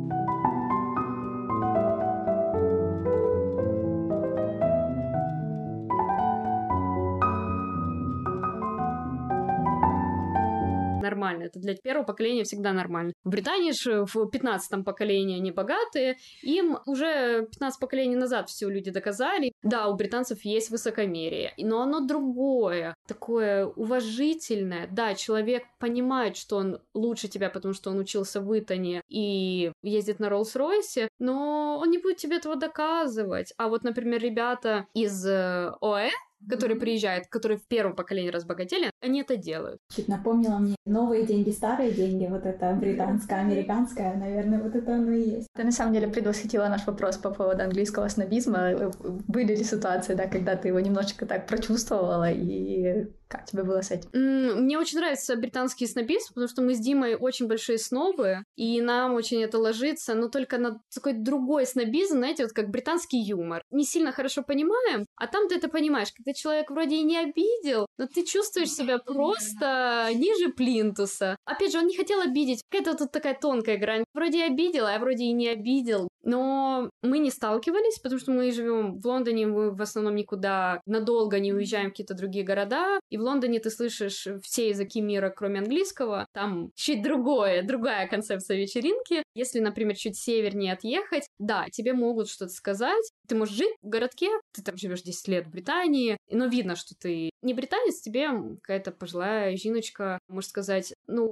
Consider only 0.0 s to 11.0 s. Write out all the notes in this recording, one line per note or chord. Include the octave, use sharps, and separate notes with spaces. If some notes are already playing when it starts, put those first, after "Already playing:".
Already playing: C3 E3
F#5
G3
B5
B2 A5
G3 C6
B2 D#6
G3
A2 C6
F#5
G3 E5
E5
A2 F#5
G3 E5
F#2 A4
E3
G3 B4
A4
B4
F#2
A2 C5
E3
G3 D#5
C5
A2 D#5
E2 E5
C3
D#3 F#5
A3
A2
F#3 B5
A5
G5
A3 F#5
A2 F#5
F#2 B5
F#3
A3 D#6
F#2
E2
C3
F#3 D#6
D#6
A3
C6
E2 F#5
C3
F#3 G5
G5
E2
B5
F#2 A5
E3
A3 G5
F#2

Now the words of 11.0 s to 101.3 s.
нормально. Это для первого поколения всегда нормально. В Британии же в 15 поколении они богатые, им уже 15 поколений поколения назад все люди доказали. Да, у британцев есть высокомерие, но оно другое, такое уважительное. Да, человек понимает, что он лучше тебя, потому что он учился в Итоне и ездит на Роллс-Ройсе, но он не будет тебе этого доказывать. А вот, например, ребята из ОЭ, которые приезжают, которые в первом поколении разбогатели, они это делают. Чуть напомнила мне новые деньги, старые деньги, вот это британское, американское, наверное, вот это оно и есть. Ты на самом деле предвосхитила наш вопрос по поводу английского снобизма. Были ли ситуации, да, когда ты его немножечко так прочувствовала и как тебе было с этим? Мне очень нравится британский снобизм, потому что мы с Димой очень большие снобы, и нам очень это ложится, но только на такой другой снобизм, знаете, вот как британский юмор. Не сильно хорошо понимаем, а там ты это понимаешь, когда человек вроде и не обидел, но ты чувствуешь себя просто ниже плинтуса. Опять же, он не хотел обидеть. Какая-то тут такая тонкая грань. Вроде обидел, а вроде и не обидел. Но мы не сталкивались, потому что мы живем в Лондоне, мы в основном никуда надолго не уезжаем в какие-то другие города. И в Лондоне ты слышишь все языки мира, кроме английского. Там чуть другое, другая концепция вечеринки. Если, например, чуть севернее отъехать, да, тебе могут что-то сказать. Ты можешь жить в городке, ты там живешь 10 лет в Британии, но видно, что ты не британец, тебе какая-то пожилая жиночка может сказать, ну,